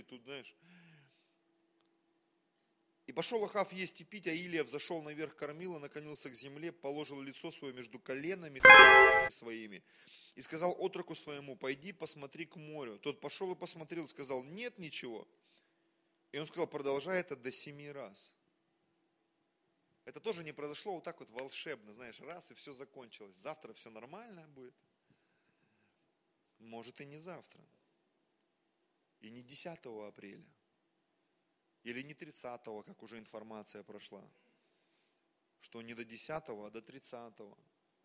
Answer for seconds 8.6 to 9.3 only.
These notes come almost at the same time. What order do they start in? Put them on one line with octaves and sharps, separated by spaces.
C5 G#5 A4 G4 E5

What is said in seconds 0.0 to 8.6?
тут, знаешь. И пошел Ахав есть и пить, а Илия взошел наверх кормила, наклонился к земле, положил лицо свое между коленами